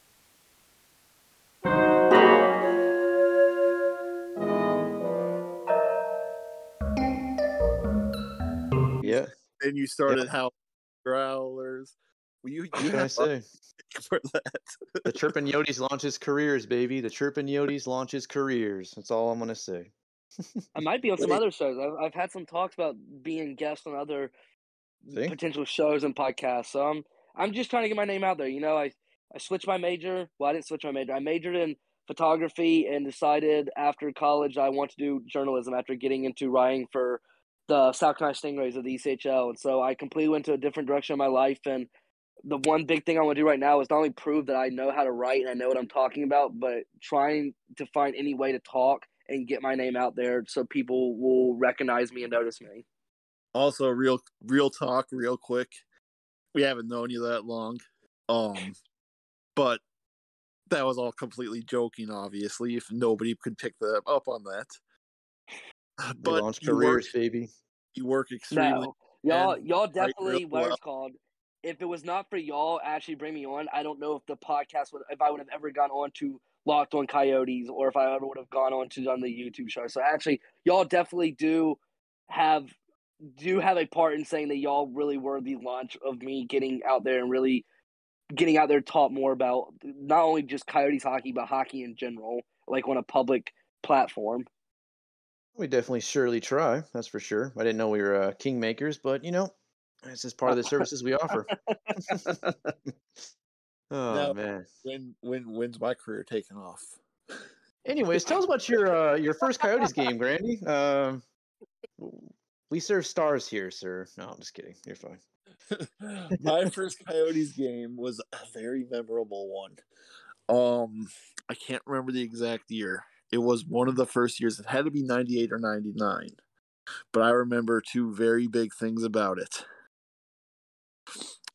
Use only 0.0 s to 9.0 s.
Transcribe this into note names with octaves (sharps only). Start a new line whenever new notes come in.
F#3 D#4 F#4 C5
A#3 F#4 G#4 C#5 D#5 B5
F4 C#5
A2 D#3 E3 G#3 B3 D#5
F3 B4 D5
A#4 C#5 D#5 E5 A5 A#5
C#2
C4
D5
A#1
C#2
E6
E2
C3